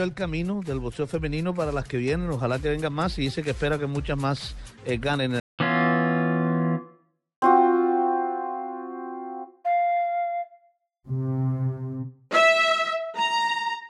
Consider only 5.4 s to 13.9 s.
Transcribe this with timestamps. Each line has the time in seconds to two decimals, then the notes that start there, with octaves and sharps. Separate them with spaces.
5.60 E3 B3 C#4 F4
7.42 C4 F4 F#4
9.65 F5
11.09 C3
12.32 E5
13.17 A#5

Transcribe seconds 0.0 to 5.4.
el camino del boxeo femenino para las que vienen, ojalá que vengan más y dice que espera que muchas más eh, ganen en